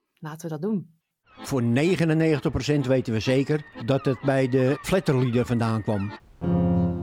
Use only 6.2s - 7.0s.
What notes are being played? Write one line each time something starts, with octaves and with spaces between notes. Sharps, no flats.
F2 G#2 C#3 F3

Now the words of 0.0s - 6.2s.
Laten we dat doen. Voor 99% weten we zeker dat het bij de Flatterlieden vandaan kwam.